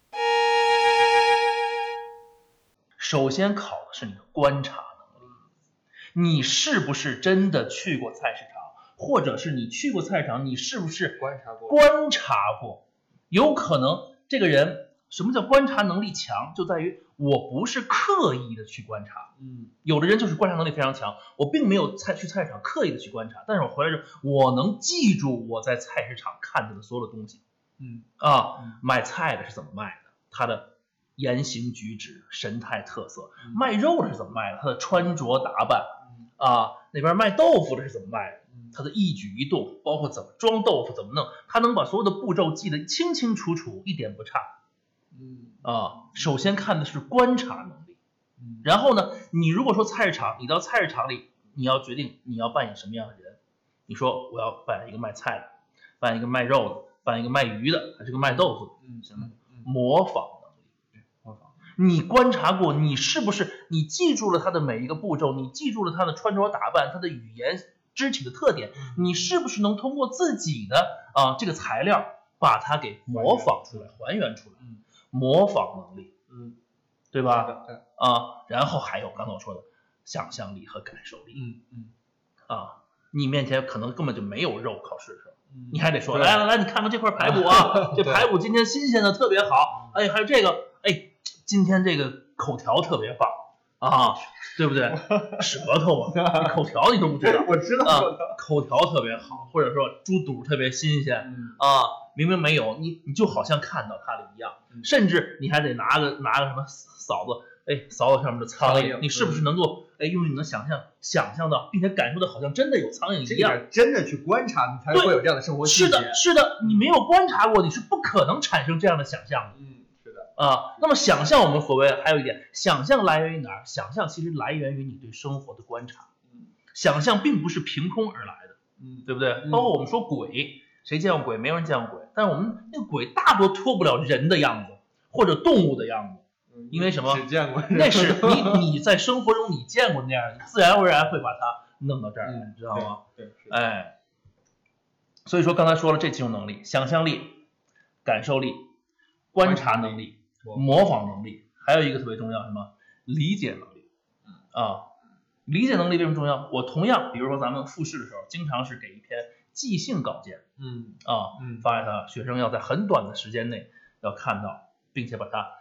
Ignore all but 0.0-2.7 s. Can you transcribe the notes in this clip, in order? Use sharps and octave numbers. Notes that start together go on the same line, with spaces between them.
A#4 G#5